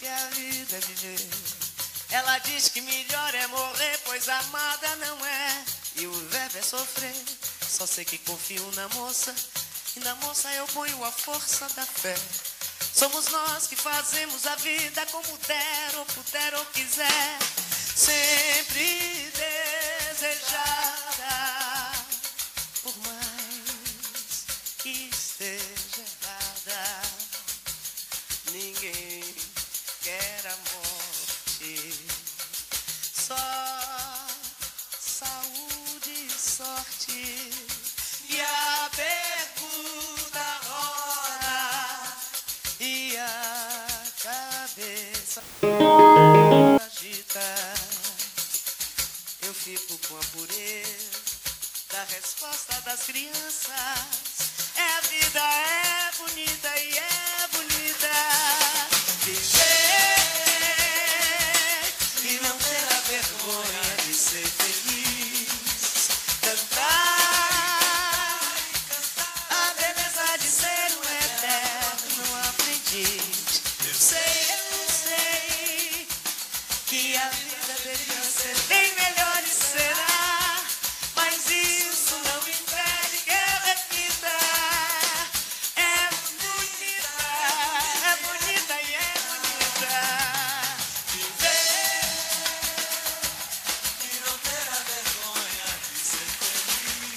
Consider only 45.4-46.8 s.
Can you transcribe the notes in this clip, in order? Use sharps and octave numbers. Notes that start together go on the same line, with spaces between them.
G#3
D#4
G#4
D#3
G#3
C#4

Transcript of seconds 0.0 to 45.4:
que a vida é viver. Ela diz que melhor é morrer, pois amada não é. E o verbo é sofrer. Só sei que confio na moça, e na moça eu ponho a força da fé. Somos nós que fazemos a vida como der ou puder ou quiser. Sempre desejada, cabeça